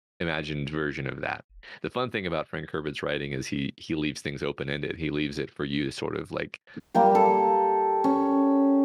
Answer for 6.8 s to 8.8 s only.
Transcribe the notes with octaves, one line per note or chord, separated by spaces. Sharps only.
G3 A#3 G4
A4
C#4